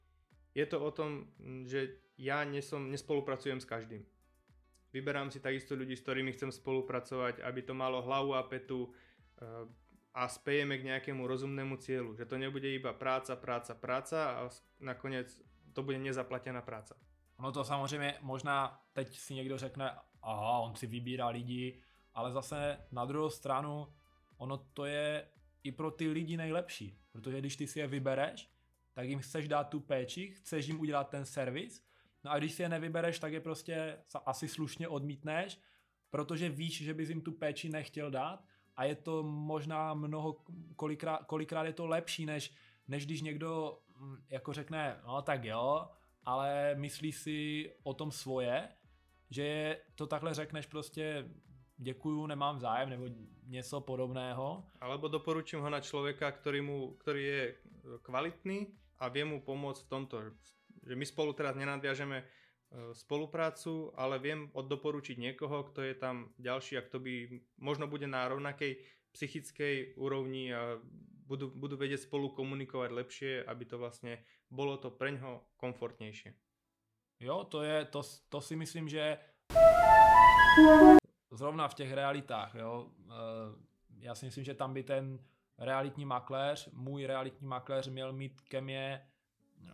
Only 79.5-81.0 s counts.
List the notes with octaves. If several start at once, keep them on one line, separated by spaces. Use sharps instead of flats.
E5
F5
A5
B5
G#6
D#4
F#4